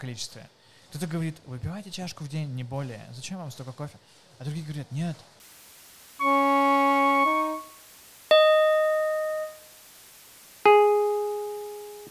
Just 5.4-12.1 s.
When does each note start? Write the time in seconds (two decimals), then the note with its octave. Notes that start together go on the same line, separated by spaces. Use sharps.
6.21 C#4 C#6
7.25 D#4
8.31 D#5
10.66 G#4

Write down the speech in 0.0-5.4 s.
количестве. Кто-то говорит, выпивайте чашку в день, не более. Зачем вам столько кофе? А другие говорят, нет,